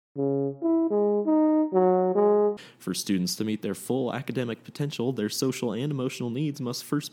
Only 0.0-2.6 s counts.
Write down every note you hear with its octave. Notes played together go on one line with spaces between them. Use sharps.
C#3
E4
G#3
D#4
F#3
G#3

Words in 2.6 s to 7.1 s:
For students to meet their full academic potential, their social and emotional needs must first